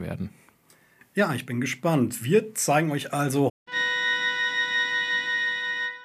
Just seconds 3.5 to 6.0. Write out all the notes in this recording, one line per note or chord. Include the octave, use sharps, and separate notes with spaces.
B4 A#6